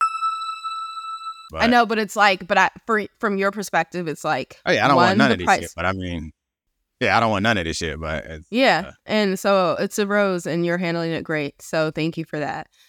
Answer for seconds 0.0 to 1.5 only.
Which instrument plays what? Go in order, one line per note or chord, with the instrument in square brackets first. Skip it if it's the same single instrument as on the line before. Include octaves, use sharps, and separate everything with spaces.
[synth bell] E6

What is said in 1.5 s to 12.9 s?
But I know, but it's like, but I for from your perspective, it's like Oh yeah, I don't one, want none the of this price- shit. But I mean, yeah, I don't want none of this shit. But it's, Yeah. uh, And so it's a rose and you're handling it great. So thank you for that.